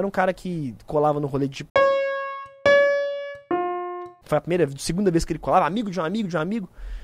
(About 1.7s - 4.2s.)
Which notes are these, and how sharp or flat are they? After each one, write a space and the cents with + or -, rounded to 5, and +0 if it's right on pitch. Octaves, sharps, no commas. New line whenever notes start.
C#5 -20
C#5 +40
F4 +30